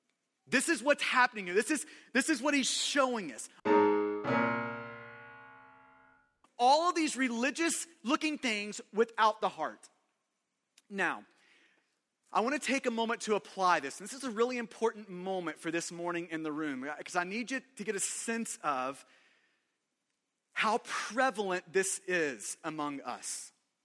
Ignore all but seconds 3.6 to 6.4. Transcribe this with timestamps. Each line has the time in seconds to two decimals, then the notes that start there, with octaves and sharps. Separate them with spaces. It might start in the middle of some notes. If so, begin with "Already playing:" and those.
3.65 G#2 G#3 A5 A#5
4.24 C2 A#2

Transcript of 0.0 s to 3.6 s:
This is what's happening here. This is, this is what he's showing us.